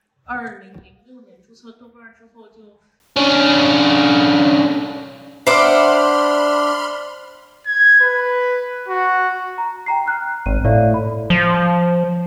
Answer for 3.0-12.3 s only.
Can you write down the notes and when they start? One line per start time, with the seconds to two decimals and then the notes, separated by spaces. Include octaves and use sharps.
3.17 D3 C#4
5.47 D4 C5 E5 F#5 B5 C6 D6 F6
7.66 G#6
8.01 B4
8.89 F#4
9.58 A#5
9.86 G5 A#5 C7
10.06 A#5 F6 F#6
10.46 G#1 D#7
10.65 A2 D5 E5 F5
10.94 B5
11.30 F3